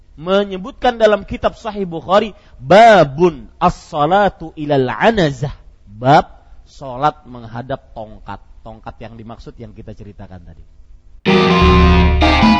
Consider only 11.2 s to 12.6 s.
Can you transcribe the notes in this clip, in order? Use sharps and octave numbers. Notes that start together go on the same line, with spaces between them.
E2 G3 F#4 G4 A#4
F2 F4
D1 F#4
C4 D#4 G4 F5 G#5
A3 B4